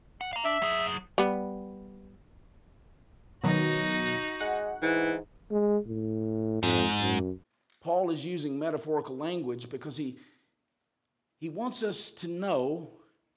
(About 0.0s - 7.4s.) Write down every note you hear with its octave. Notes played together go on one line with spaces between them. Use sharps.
F#5
F5 A#5
D4 E5
F#3 G#4
G3 B3
B2 D#3 F#3 D#4 F#4
G#3 F#5
G#2 E3
G#3
A2
F2 G#2
F#2